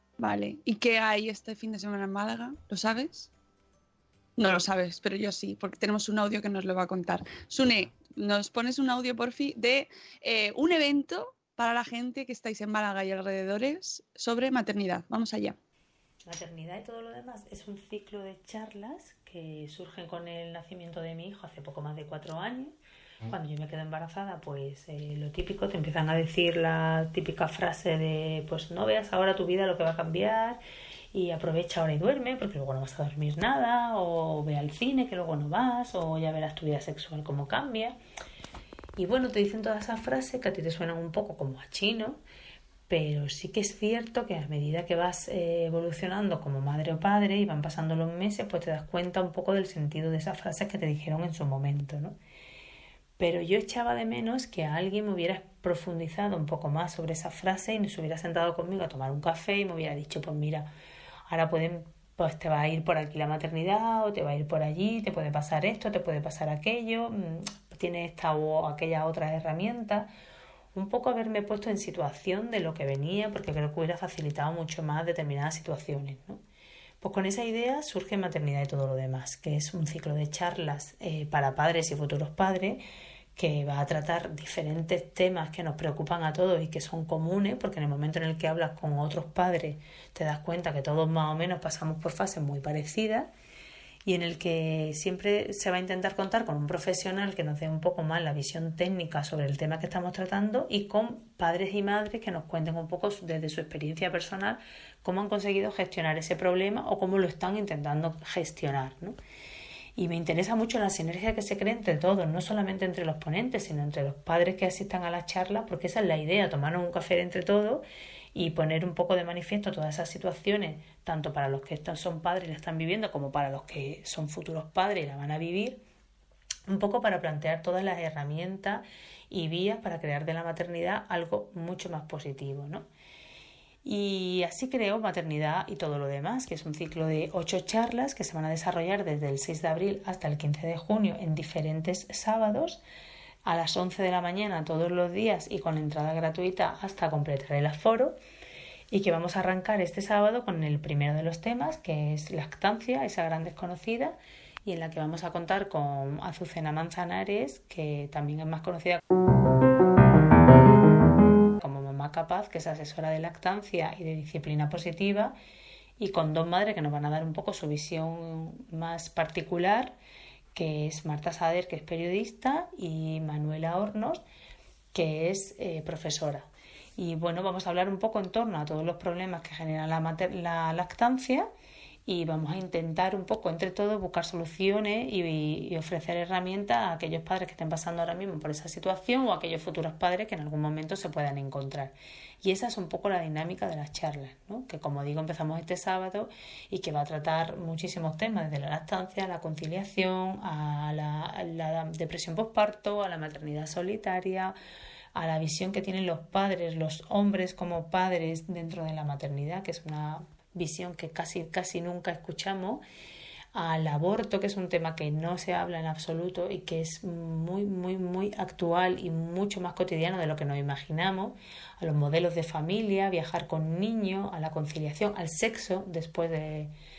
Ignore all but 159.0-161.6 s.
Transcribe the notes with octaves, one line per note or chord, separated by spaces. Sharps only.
F#3
C2
C3
C4
F#3
C2
D#3
E2
C3
G#3
D#3
E2
G#3